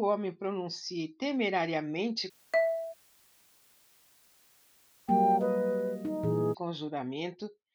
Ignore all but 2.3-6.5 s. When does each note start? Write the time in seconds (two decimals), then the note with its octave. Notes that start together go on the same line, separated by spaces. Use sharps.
2.54 E5
5.09 F#3 G3 A#3 G5
5.41 B4 D#5
6.05 D#4
6.23 A#2 E3 G#4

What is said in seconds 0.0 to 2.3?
homem pronuncie temerariamente